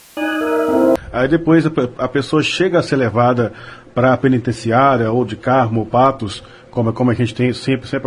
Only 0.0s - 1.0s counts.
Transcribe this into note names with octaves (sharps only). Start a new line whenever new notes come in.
D#4 D5 G#5 D#6 F#6
A#4 E5
C4 E4 A4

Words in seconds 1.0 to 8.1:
aí depois a, a pessoa chega a ser levada para a penitenciária ou de Carmo ou Patos, como, como a gente tem, sempre, sempre